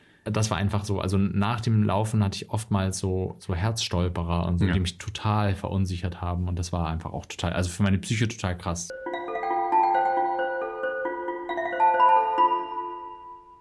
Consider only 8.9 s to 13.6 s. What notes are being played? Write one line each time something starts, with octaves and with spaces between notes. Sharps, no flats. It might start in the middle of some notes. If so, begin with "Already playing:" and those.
Already playing: C5
F4
F5
A4
F5
G5
F4
F4 A5
G5
C5 F5
G5
F4
C5
A4
C5
F4
F4
F4 F5
E5
F5
C5
A5
C5
B5
A5
A4
F4 B5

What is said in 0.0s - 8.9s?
das war einfach so, also nach dem Laufen hatte ich oftmals so, so Herzstolperer und so, ja. die mich total verunsichert haben und das war einfach auch total, also für meine Psyche total krass.